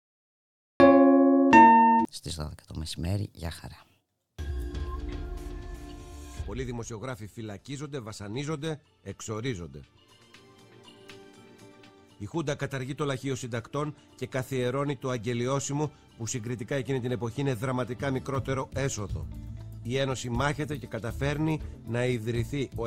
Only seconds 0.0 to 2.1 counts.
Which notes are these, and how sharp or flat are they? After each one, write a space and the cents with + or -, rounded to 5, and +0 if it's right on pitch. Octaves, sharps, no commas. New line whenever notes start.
C#4 -40 F4 +0 C#5 +10
A#3 +0 E4 -25 A#5 -45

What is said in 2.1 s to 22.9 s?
στις 12 το μεσημέρι. Γεια χαρά. Πολλοί δημοσιογράφοι φυλακίζονται, βασανίζονται, εξορίζονται. Η Χούντα καταργεί το λαχείο συντακτών και καθιερώνει το αγγελιώσιμο που συγκριτικά εκείνη την εποχή είναι δραματικά μικρότερο έσοδο. Η Ένωση μάχεται και καταφέρνει να ιδρυθεί ο